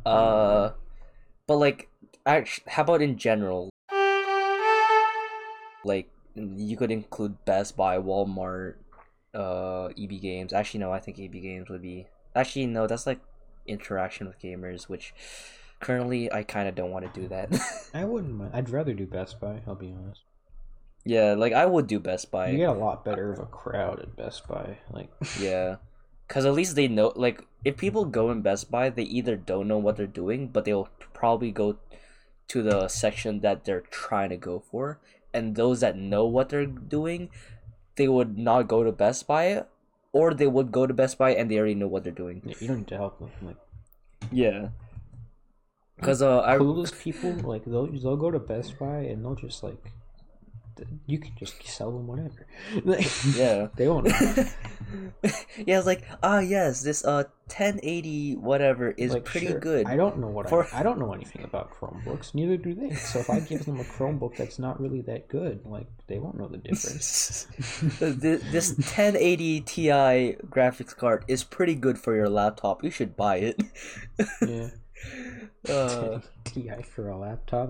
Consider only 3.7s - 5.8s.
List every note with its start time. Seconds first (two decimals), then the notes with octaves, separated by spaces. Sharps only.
3.92 G4
4.27 G4
4.62 A4